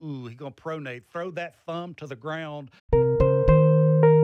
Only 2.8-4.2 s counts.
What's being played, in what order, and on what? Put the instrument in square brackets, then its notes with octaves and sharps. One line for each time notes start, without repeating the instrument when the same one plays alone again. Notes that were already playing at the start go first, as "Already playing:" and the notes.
[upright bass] C3 [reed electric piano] A#4
[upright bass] C#3 [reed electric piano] C5
[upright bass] D#3 [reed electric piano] C5
[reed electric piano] A#4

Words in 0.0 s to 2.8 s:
Ooh, he's going to pronate. Throw that thumb to the ground.